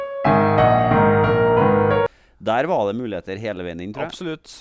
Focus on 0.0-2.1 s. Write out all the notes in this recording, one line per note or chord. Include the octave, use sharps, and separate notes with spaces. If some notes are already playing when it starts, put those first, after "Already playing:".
Already playing: C#5
G#2 D#3 E5 G#5
A#1 D#5 F#5
G#2 D#3 A#4
A#1 A#4
G#2 D#3 B4
A#4 C#5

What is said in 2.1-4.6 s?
Der var det muligheter hele veien inn, tror jeg. Absolutt.